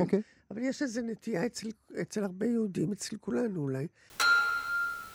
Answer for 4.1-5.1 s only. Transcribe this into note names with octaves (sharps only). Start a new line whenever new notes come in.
E6 F6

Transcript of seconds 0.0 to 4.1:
אוקיי. אבל יש איזו נטייה אצל, אצל הרבה יהודים, אצל כולנו אולי,